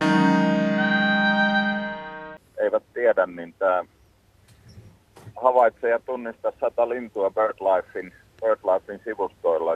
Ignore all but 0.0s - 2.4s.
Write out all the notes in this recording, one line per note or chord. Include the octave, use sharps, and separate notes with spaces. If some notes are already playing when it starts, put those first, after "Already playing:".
D#3 E3 F#3 G#3 C#4 D#4
G5